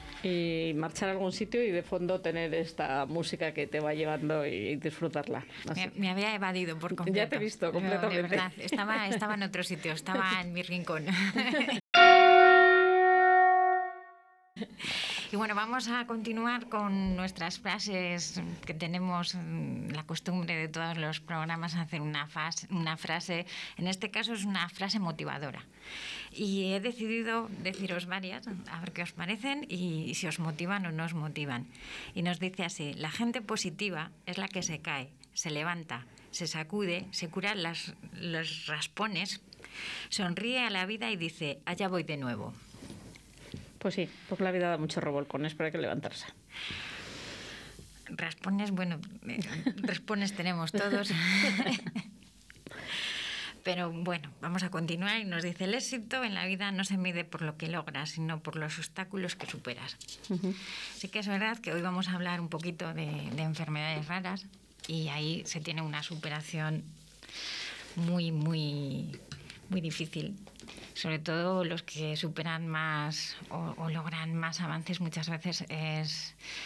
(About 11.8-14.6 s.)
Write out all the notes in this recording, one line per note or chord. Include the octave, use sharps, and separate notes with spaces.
F#4 F5